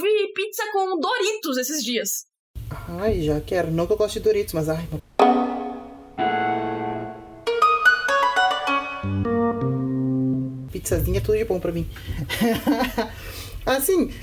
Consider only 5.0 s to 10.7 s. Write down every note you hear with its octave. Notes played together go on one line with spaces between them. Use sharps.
C#3 B3
A#2 A3 E4 G#4 F#5
A#4
D#6
F#6
C#5
B5
F#5
D5
C#4
G2
A#3
C3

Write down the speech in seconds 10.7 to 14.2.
pizzazinha é tudo de bom pra mim. Assim,